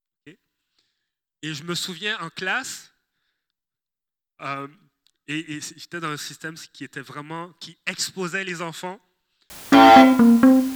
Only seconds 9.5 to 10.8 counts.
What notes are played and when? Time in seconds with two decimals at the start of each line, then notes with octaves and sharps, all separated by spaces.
9.72 A2 C#4
9.96 C4
10.19 A#3
10.43 C4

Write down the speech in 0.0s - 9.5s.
et je me souviens en classe, euh, et, j'étais dans un système qui était vraiment, qui exposait les enfants.